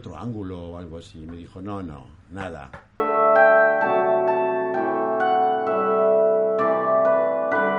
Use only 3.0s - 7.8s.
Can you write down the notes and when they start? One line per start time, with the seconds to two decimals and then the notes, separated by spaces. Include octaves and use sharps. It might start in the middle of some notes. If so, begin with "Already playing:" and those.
Already playing: D3 A3 E5
3.35 G5
3.81 C3 F#3 A3 A5
4.27 A5
4.74 A2 E3 A3 G5
5.20 F#5
5.66 A2 G3 E5
6.58 C3 E3 A3 D5
7.05 B4
7.51 D3 G3 B4